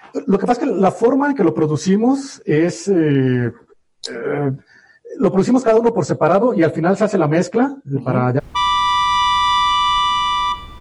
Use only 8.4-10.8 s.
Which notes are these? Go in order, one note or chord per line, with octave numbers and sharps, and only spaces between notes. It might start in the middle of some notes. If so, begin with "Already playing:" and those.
B5 D6